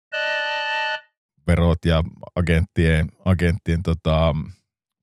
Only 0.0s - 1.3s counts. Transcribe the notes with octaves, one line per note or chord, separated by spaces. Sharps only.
D5 D#5 A5 F#6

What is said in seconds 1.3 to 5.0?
verot ja agenttien, agenttien tota,